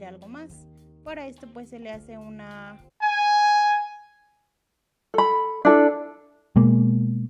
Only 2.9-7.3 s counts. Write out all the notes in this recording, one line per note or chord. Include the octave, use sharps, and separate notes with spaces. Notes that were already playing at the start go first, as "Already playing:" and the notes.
G#5
A4 B5
D4 E4 A4
B2 G#3 A#3